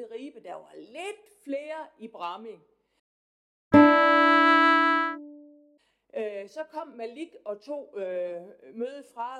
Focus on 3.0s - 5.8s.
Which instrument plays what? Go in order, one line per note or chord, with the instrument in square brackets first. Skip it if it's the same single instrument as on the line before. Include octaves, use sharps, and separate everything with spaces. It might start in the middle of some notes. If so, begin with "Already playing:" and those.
[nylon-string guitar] D4 [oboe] E4